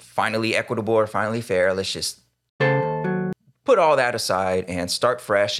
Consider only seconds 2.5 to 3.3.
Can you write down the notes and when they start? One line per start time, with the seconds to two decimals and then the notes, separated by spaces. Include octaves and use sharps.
2.60 C#3 A4 C5
2.82 D#2
3.04 F#3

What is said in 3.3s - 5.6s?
put all that aside and start fresh.